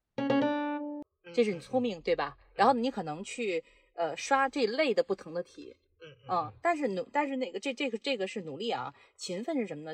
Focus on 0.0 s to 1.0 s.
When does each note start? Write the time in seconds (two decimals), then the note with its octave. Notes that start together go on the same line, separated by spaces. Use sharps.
0.18 C#4
0.30 C#4
0.42 D4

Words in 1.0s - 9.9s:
嗯这是你聪，明，对吧？然后你可能去呃刷这类的不同的题，嗯嗯，但是努，但是那个这这个这个是努力啊，勤奋是什么呢？